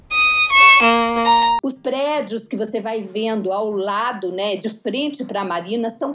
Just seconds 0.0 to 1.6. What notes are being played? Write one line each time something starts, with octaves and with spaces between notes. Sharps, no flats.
D#6
C#6 E7
A#3
A#5